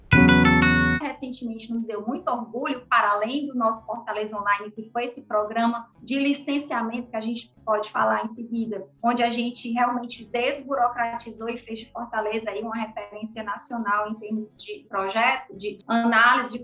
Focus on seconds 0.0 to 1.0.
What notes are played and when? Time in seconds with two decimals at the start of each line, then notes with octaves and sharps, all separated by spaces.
0.12 E2 C#3 F#3 B4
0.29 B4
0.45 A4
0.62 F#4